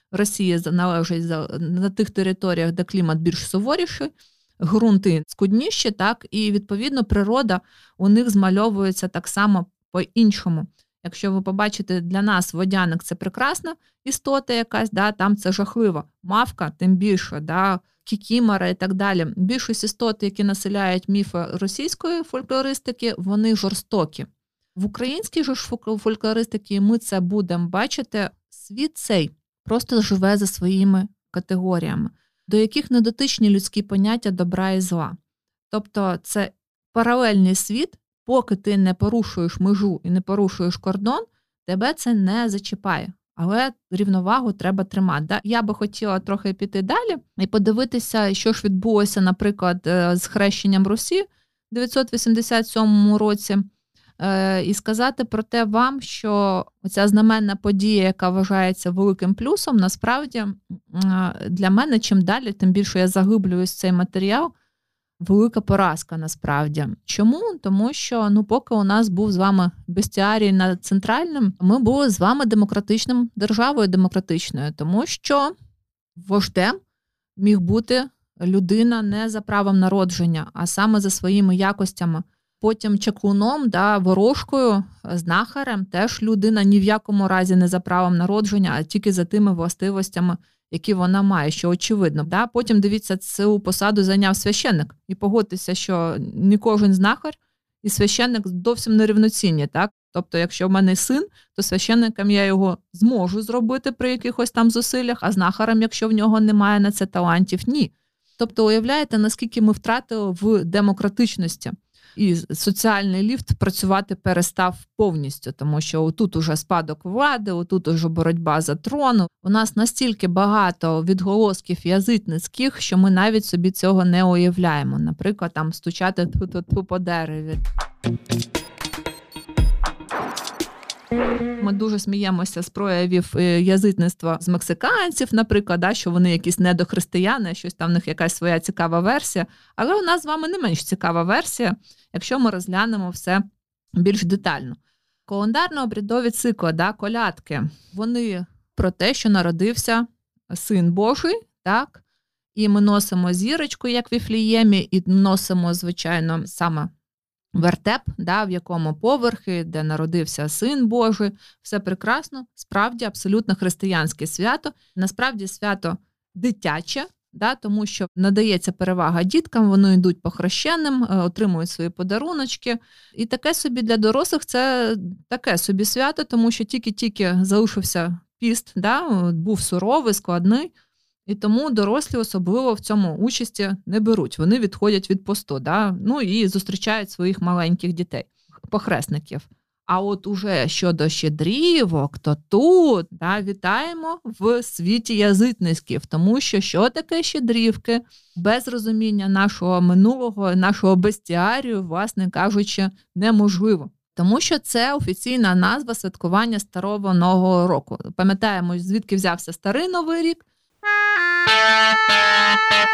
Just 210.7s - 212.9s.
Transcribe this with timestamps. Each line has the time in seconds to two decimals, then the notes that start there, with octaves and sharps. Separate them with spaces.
210.85 G#4
211.16 F4
211.47 A3 A4
212.09 G#3
212.71 G#3